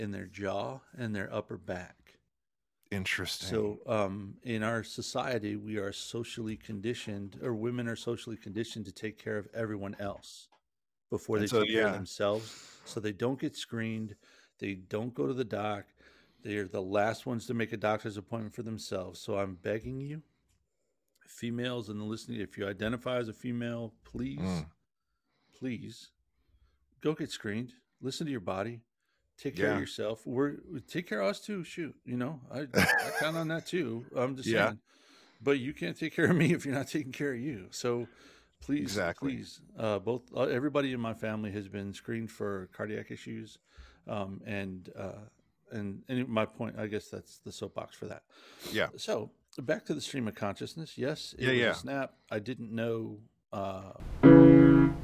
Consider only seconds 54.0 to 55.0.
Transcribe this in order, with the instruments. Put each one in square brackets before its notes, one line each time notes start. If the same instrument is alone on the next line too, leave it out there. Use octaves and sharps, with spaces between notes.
[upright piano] C#3 E3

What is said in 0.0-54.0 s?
in their jaw and their upper back. Interesting. So, um, in our society, we are socially conditioned, or women are socially conditioned to take care of everyone else before they so, take care yeah. of themselves. So they don't get screened, they don't go to the doc. They're the last ones to make a doctor's appointment for themselves. So I'm begging you, females and the listening, if you identify as a female, please, Mm. please go get screened. Listen to your body. Take care Yeah. of yourself. We're take care of us too. Shoot, you know, I, I count on that too. I'm just Yeah. saying. But you can't take care of me if you're not taking care of you. So please, Exactly. please, uh, both uh, everybody in my family has been screened for cardiac issues, um, and uh, and and my point, I guess that's the soapbox for that. Yeah. So back to the stream of consciousness. Yes, Yeah, yeah. a snap. I didn't know uh,